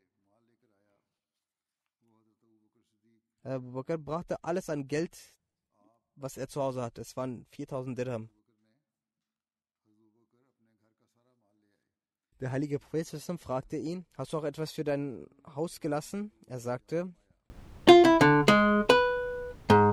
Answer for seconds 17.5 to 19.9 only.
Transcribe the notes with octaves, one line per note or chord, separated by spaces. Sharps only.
F4
E4
D3
G#3
B4
G#2